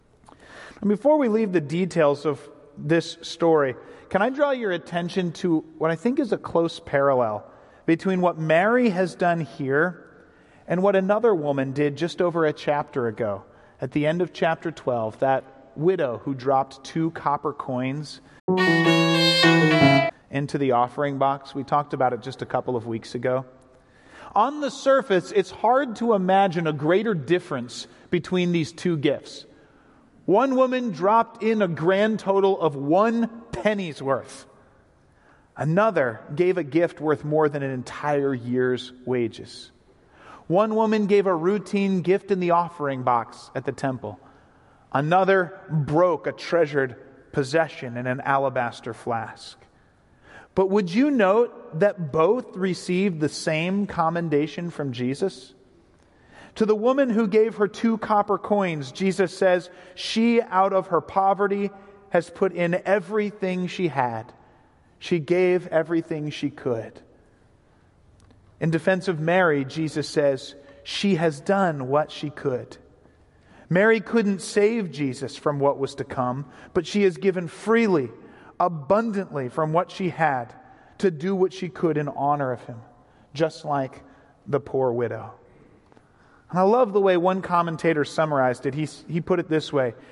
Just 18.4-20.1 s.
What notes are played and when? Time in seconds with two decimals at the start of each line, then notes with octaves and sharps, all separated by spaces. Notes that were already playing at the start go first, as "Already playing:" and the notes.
18.48 F#3
18.58 F#4
18.67 E3
18.86 E3 C#5
19.14 C5
19.43 E3 F#4
19.61 D#3
19.71 E4
19.81 C#3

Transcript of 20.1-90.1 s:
into the offering box. We talked about it just a couple of weeks ago. On the surface, it's hard to imagine a greater difference between these two gifts. One woman dropped in a grand total of one penny's worth. Another gave a gift worth more than an entire year's wages. One woman gave a routine gift in the offering box at the temple. Another broke a treasured possession in an alabaster flask. But would you note that both received the same commendation from Jesus? To the woman who gave her two copper coins, Jesus says, She out of her poverty has put in everything she had. She gave everything she could. In defense of Mary, Jesus says, She has done what she could. Mary couldn't save Jesus from what was to come, but she has given freely, abundantly from what she had to do what she could in honor of him, just like the poor widow. And I love the way one commentator summarized it. He, he put it this way